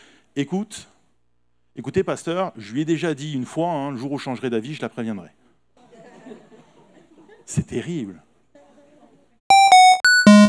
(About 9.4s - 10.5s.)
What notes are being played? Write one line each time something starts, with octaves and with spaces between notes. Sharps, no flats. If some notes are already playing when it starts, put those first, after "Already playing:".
G5
F#5
F#6
G#3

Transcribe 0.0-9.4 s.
écoute, écoutez pasteur, je lui ai déjà dit une fois, hein, le jour où je changerai d'avis, je la préviendrai. C'est terrible.